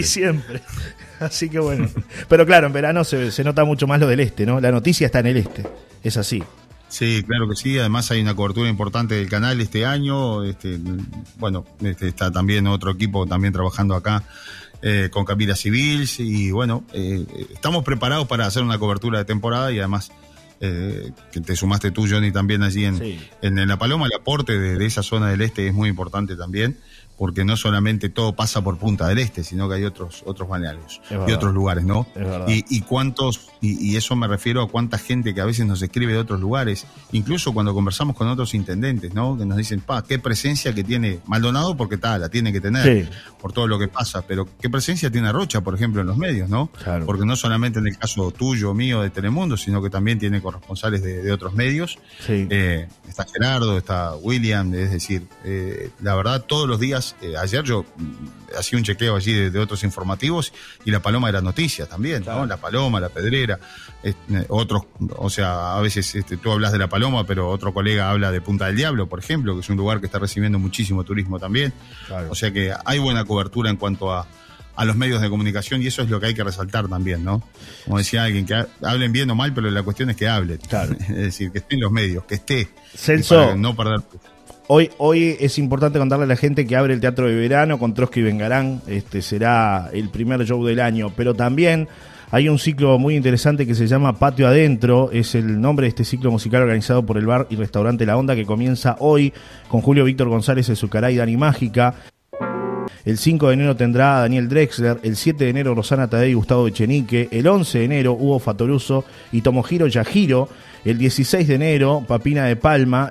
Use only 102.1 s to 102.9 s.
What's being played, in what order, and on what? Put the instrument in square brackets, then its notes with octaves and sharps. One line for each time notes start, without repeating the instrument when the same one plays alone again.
[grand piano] C#5
[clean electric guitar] B2 G3 A#3 D4 [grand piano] C5
[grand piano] F#4
G4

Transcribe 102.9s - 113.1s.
El 5 de enero tendrá a Daniel Drexler, el 7 de enero Rosana Tadei y Gustavo Echenique, el 11 de enero Hugo Fatoruso y Tomohiro Yajiro. El 16 de enero, Papina de Palma.